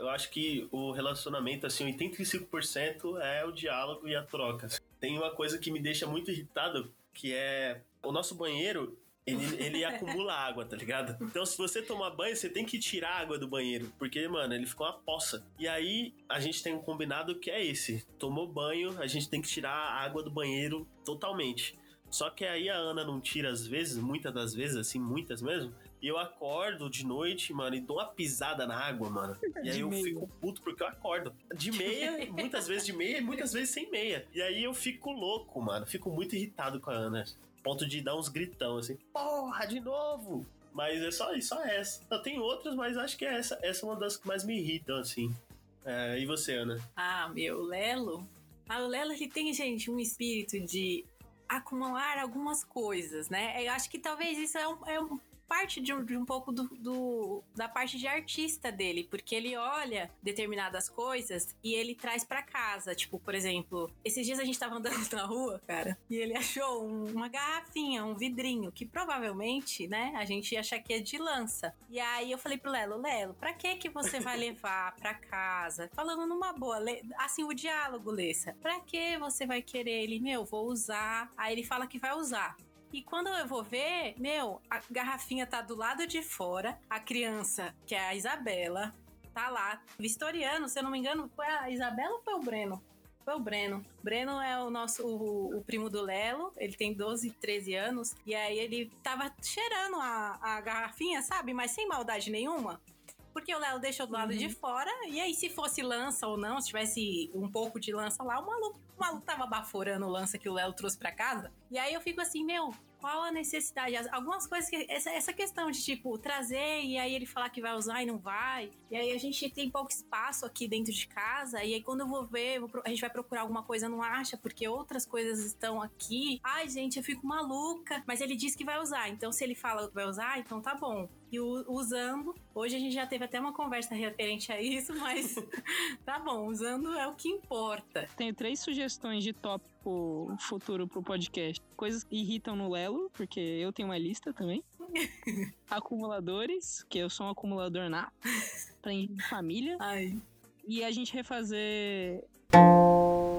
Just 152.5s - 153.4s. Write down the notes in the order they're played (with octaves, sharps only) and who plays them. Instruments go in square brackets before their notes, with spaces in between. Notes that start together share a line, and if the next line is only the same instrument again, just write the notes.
[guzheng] F3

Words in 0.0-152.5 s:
Eu acho que o relacionamento, assim, 85% é o diálogo e a troca. Tem uma coisa que me deixa muito irritado, que é o nosso banheiro. Ele, ele acumula água, tá ligado? Então, se você tomar banho, você tem que tirar a água do banheiro. Porque, mano, ele ficou uma poça. E aí, a gente tem um combinado que é esse: tomou banho, a gente tem que tirar a água do banheiro totalmente. Só que aí a Ana não tira às vezes, muitas das vezes, assim, muitas mesmo. E eu acordo de noite, mano, e dou uma pisada na água, mano. E aí eu fico puto porque eu acordo. De meia, muitas vezes de meia e muitas vezes sem meia. E aí eu fico louco, mano. Fico muito irritado com a Ana. Ponto de dar uns gritão assim, porra, de novo! Mas é só, só essa. Tenho outras, mas acho que essa, essa é uma das que mais me irritam, assim. É, e você, Ana? Ah, meu, Lelo. Ah, o Lelo, ele tem, gente, um espírito de acumular algumas coisas, né? Eu acho que talvez isso é, um, é um- parte de um, de um pouco do, do- da parte de artista dele, porque ele olha determinadas coisas e ele traz pra casa. Tipo, por exemplo, esses dias a gente tava andando na rua, cara, e ele achou um- uma garrafinha, um vidrinho, que provavelmente, né, a gente ia achar que é de lança. E aí eu falei pro Lelo, Lelo, pra que que você vai levar pra casa? Falando numa boa, assim, o diálogo, Lessa. Pra que você vai querer? Ele, meu, vou usar. Aí ele fala que vai usar. E quando eu vou ver, meu, a garrafinha tá do lado de fora, a criança, que é a Isabela, tá lá, vistoriano, se eu não me engano, foi a Isabela ou foi o Breno? Foi o Breno. Breno é o nosso o, o primo do Lelo. Ele tem 12, 13 anos. E aí ele tava cheirando a, a garrafinha, sabe? Mas sem maldade nenhuma. Porque o Lelo deixou do lado de fora. E aí, se fosse lança ou não, se tivesse um pouco de lança lá, o maluco, o maluco tava baforando o lança que o Lelo trouxe pra casa. E aí eu fico assim, meu, qual a necessidade? As- Algumas coisas que. Essa, essa questão de, tipo, trazer e aí ele falar que vai usar e não vai. E aí a gente tem pouco espaço aqui dentro de casa. E aí quando eu vou ver, a gente vai procurar alguma coisa, não acha, porque outras coisas estão aqui. Ai, gente, eu fico maluca. Mas ele diz que vai usar. Então, se ele fala que vai usar, então tá bom. E usando, hoje a gente já teve até uma conversa referente a isso, mas tá bom, usando é o que importa. Tenho três sugestões de tópico futuro pro podcast. Coisas que irritam no Lelo, porque eu tenho uma lista também. Acumuladores, que eu sou um acumulador nato, pra família. Ai. E a gente refazer